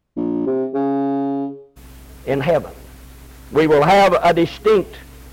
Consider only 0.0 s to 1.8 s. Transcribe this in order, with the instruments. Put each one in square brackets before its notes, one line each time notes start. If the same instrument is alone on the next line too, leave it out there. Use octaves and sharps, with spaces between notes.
[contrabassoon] A#1
C3
C#3